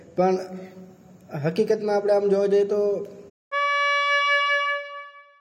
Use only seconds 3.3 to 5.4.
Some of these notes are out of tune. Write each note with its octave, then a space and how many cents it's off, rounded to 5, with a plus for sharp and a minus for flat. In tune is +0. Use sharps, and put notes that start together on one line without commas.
D5 -45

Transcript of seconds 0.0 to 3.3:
પણ હકીકતમાં આપણે આમ જોવા જઈએ તો